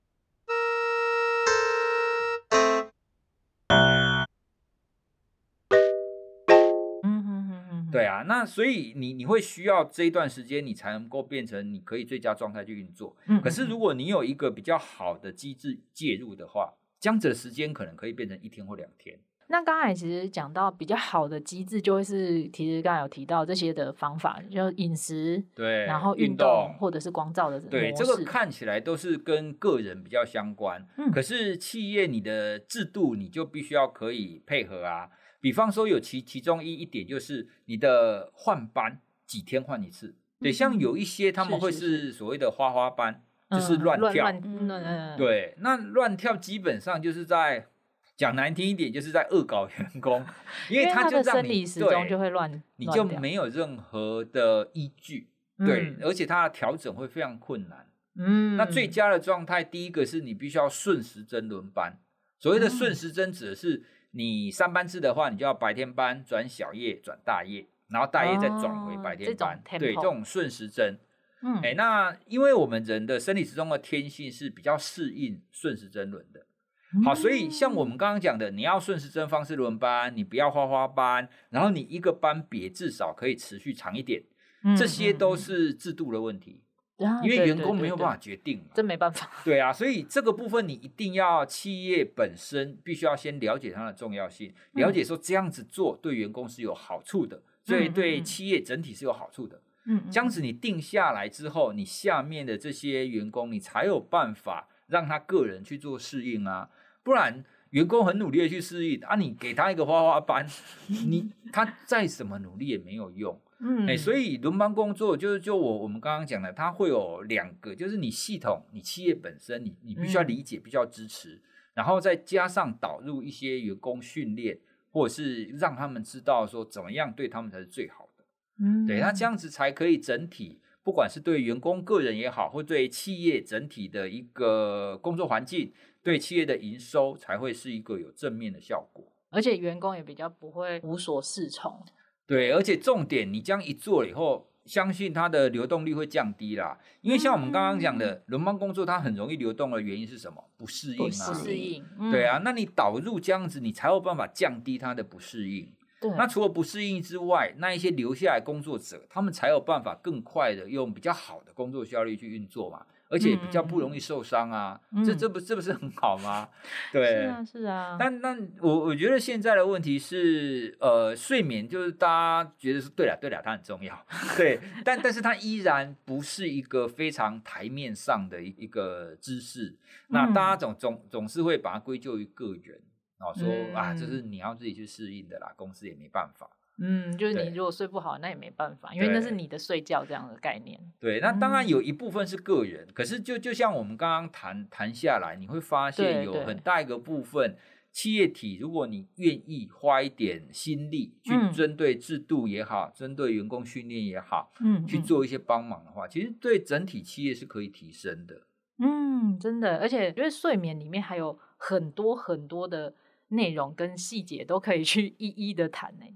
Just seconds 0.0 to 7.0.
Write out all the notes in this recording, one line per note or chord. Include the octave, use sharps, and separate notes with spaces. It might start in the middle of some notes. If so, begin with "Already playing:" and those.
A#4 E6
A4 C5
A3 C4 D#5 E5
C2 F#6 G7
G4 B4 D#5
F4 G#4 C5 D#5 G5 A5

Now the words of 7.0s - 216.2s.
嗯嗯嗯嗯，对啊，那所以你你会需要这一段时间，你才能够变成你可以最佳状态去运作。嗯，可是如果你有一个比较好的机制介入的话，这样子的时间可能可以变成一天或两天。那刚才其实讲到比较好的机制，就会是其实刚才有提到这些的方法，就饮食对，然后运动，或者是光照的对，这个看起来都是跟个人比较相关。嗯，可是企业你的制度你就必须要可以配合啊。比方说有其其中一一点就是你的换班几天换一次，嗯，对，像有一些他们会是所谓的花花班，是是是就是乱跳，嗯嗯，对，那乱跳基本上就是在。讲难听一点，就是在恶搞员工，因为他就让你生理时钟就会乱，你就没有任何的依据，嗯、对，而且它的调整会非常困难。嗯，那最佳的状态，第一个是你必须要顺时针轮班。所谓的顺时针，指的是你上班制的话，你就要白天班转小夜转大夜，然后大夜再转回白天班，哦、对，这种顺时针。嗯，哎，那因为我们人的生理时钟的天性是比较适应顺时针轮的。好，所以像我们刚刚讲的，你要顺时针方式轮班，你不要花花班，然后你一个班别至少可以持续长一点，嗯、这些都是制度的问题，嗯、因为员工没有办法决定嘛，真没办法。对啊，所以这个部分你一定要企业本身必须要先了解它的重要性，了解说这样子做对员工是有好处的，所以对企业整体是有好处的。嗯，这样子你定下来之后，你下面的这些员工，你才有办法让他个人去做适应啊。不然，员工很努力的去适应啊，你给他一个花花班，你他再怎么努力也没有用。嗯，哎，所以轮班工作就是就我我们刚刚讲的，它会有两个，就是你系统，你企业本身，你你必须要理解，必须要支持，然后再加上导入一些员工训练，或者是让他们知道说怎么样对他们才是最好的。嗯，对，那这样子才可以整体，不管是对员工个人也好，或对企业整体的一个工作环境。对企业的营收才会是一个有正面的效果，而且员工也比较不会无所适从。对，而且重点，你这样一做了以后，相信它的流动率会降低啦。因为像我们刚刚讲的，嗯、轮班工作它很容易流动的原因是什么？不适应啊，不适应。嗯、对啊，那你导入这样子，你才有办法降低它的不适应。对，那除了不适应之外，那一些留下来工作者，他们才有办法更快的用比较好的工作效率去运作嘛。而且比较不容易受伤啊，嗯、这这不这不是很好吗？对，是啊是啊。但那我我觉得现在的问题是，呃，睡眠就是大家觉得是对了对了，它很重要，对， 但但是它依然不是一个非常台面上的一一个知识。那大家总总总是会把它归咎于个人，然后说、嗯、啊，这是你要自己去适应的啦，公司也没办法。嗯，就是你如果睡不好，那也没办法，因为那是你的睡觉这样的概念。对，那当然有一部分是个人，嗯、可是就就像我们刚刚谈谈下来，你会发现有很大一个部分企业体，如果你愿意花一点心力去针对制度也好，针、嗯、对员工训练也好，嗯，去做一些帮忙的话，其实对整体企业是可以提升的。嗯，真的，而且因为睡眠里面还有很多很多的。内容跟细节都可以去一一的谈呢。